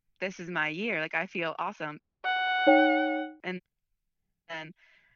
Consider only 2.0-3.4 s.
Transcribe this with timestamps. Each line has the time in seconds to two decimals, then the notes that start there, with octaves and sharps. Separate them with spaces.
2.25 F#5
2.67 D#4 C#5 G5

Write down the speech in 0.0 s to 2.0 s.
this is my year. Like I feel awesome.